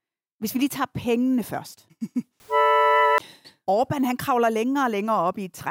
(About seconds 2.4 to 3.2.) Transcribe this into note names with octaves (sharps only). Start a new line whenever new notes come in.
A4 D5 B5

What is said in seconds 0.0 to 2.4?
Hvis vi lige tager pengene først.